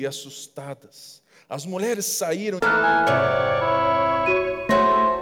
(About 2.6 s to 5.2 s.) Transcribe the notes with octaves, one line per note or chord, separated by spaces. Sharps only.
D#2 E3 A3 A#3 A4 F6 F#6
G#5
F2 G#2 C3 C#5 D5
E4
F#4 D#7
A3 E4 F#4 G#4 C5 C#5 A#6